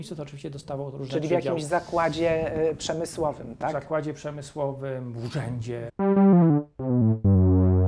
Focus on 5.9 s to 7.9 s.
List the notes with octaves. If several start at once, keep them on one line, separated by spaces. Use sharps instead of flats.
G3
G3
F3
E3
D3
C3
B2
A2
G2
F#2